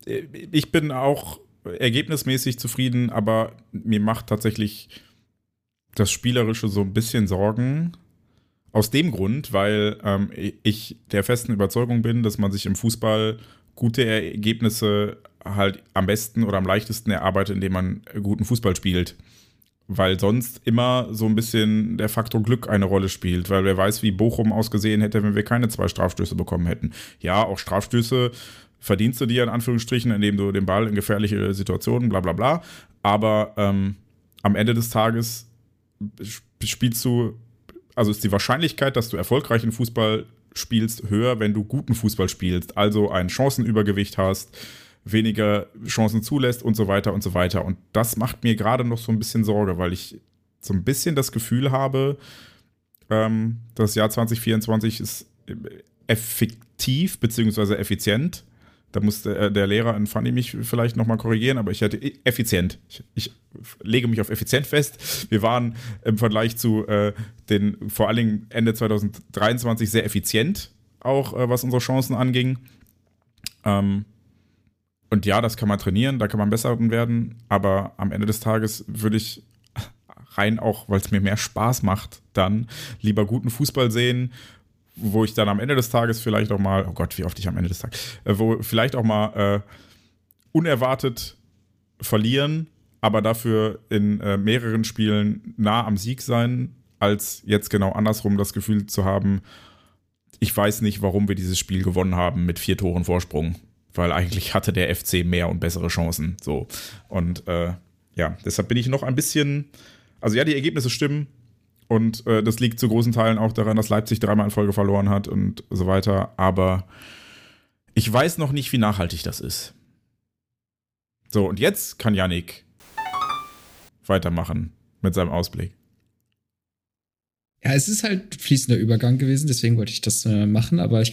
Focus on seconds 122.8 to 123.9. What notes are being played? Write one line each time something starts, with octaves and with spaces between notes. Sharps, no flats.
A5
F#5
C#6
D#6
D6